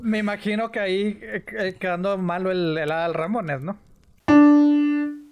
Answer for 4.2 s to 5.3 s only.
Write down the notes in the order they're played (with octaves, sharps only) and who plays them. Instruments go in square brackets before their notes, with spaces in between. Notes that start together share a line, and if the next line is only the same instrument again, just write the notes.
[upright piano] D4